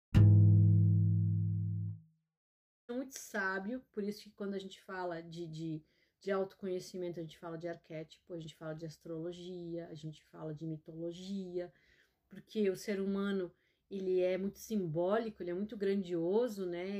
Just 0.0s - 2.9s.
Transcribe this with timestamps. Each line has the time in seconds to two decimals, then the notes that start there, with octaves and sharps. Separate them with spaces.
0.14 G#2 E3